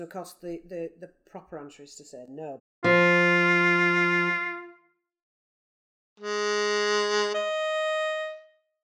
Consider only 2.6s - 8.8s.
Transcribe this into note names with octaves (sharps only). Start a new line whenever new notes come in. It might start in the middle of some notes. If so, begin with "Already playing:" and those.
F3 F4
G#3
D#5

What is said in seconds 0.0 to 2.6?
And of course, the, the, the proper answer is to say no.